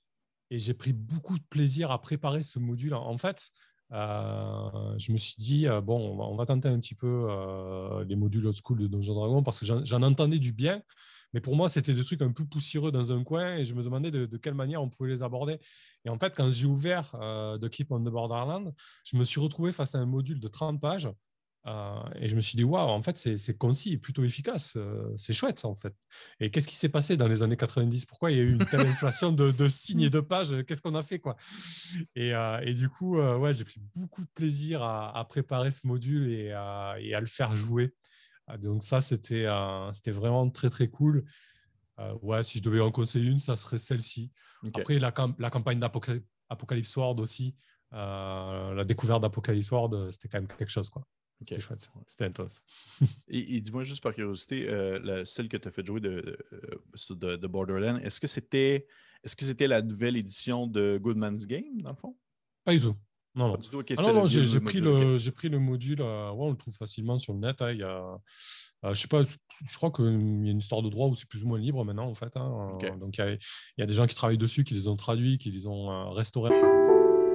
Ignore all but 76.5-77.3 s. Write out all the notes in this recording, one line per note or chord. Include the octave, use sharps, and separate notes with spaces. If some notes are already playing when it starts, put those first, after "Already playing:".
Already playing: E4 G4
E4 G4
F#4 A4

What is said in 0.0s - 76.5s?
et j'ai pris beaucoup de plaisir à préparer ce module. En fait, euh, je me suis dit, euh, bon, on va, tenter un petit peu euh, les modules old school de Donjon Dragon parce que j'en entendais du bien. Mais pour moi, c'était des trucs un peu poussiéreux dans un coin et je me demandais de, quelle manière on pouvait les aborder. Et en fait, quand j'ai ouvert The Keep on the Borderland, je me suis retrouvé face à un module de 30 pages euh, et je me suis dit, waouh, en fait, c'est concis et plutôt efficace. Euh, c'est chouette, en fait. Et qu'est-ce qui s'est passé dans les années 90 Pourquoi il y a eu une telle inflation de, signes et de pages? Qu'est-ce qu'on a fait, quoi? Et, euh, et, du coup, ouais, j'ai pris beaucoup de plaisir à, préparer ce module et, et, à le faire jouer. Donc, ça, c'était vraiment très, très cool. ouais, si je devais en conseiller une, ça serait celle-ci. Après, la, la campagne d'Apocalypse World aussi, la découverte d'Apocalypse World, c'était quand même quelque chose, quoi. C'était chouette, c'était intense. et, dis-moi juste par curiosité, euh, la, celle que tu as fait jouer de, de, de Borderlands, est-ce que c'était est-ce que c'était la nouvelle édition de Goodman's Game, dans le fond? Pas du tout. Non, non. Ah non, non j'ai pris, le, j'ai pris le module, euh, ouais, on le trouve facilement sur le net. Hein, il y a, euh, je sais pas, je crois qu'il y a une histoire de droit où c'est plus ou moins libre maintenant, en fait. Hein, donc, il y, a, il y, a, des gens qui travaillent dessus, qui les ont traduits, qui les ont restaurés,